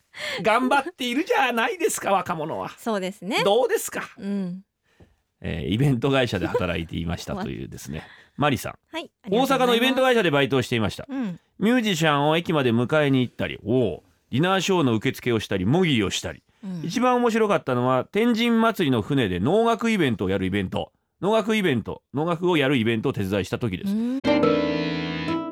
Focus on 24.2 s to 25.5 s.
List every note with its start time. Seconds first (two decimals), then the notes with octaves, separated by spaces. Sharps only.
24.25 D#2 C4 D4 D#4 A#4 C5 G5
24.43 E3 A3 B3 D4 A#4 B4 E6
25.28 E4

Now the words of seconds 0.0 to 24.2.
頑張っているじゃないですか 若者は。そうですね。どうですか、うん。えーイベント会社で働いていましたというですね。マリさん。はい大阪のイベント会社でバイトをしていました。うんミュージシャンを駅まで迎えに行ったりおうディナーショーの受付をしたり模擬をしたり。うん。一番面白かったのは天神祭りの船で能楽イベントをやるイベント。能楽イベント能楽をやるイベントを手伝いした時です。